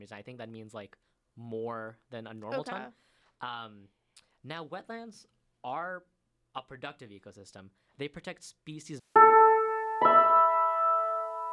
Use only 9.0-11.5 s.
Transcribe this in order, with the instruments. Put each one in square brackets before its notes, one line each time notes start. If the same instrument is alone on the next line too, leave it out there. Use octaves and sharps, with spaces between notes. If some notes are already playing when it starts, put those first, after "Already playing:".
[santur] A4
E5 B5